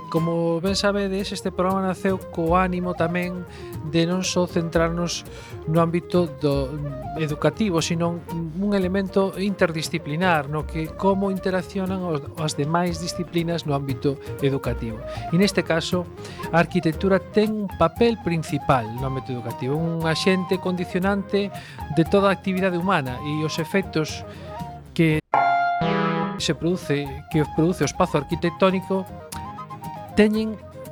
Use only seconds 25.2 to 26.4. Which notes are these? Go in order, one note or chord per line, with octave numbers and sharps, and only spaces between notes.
F5 G5 G#5
E3 G3 G#4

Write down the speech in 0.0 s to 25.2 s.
como ben sabedes, este programa naceu co ánimo tamén de non só centrarnos no ámbito do educativo, sino un elemento interdisciplinar, no que como interaccionan os, as demais disciplinas no ámbito educativo. E neste caso, a arquitectura ten un papel principal no ámbito educativo, un axente condicionante de toda a actividade humana e os efectos que